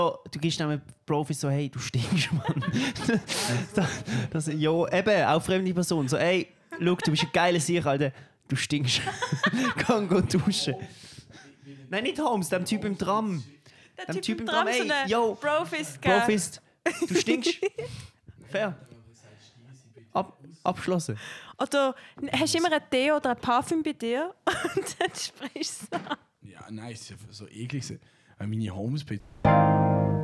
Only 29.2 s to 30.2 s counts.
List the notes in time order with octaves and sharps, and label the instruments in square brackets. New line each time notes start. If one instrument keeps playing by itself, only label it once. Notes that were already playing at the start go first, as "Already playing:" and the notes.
[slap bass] G#2 E3 [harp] D#3 [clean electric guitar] C4 [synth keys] D5 F5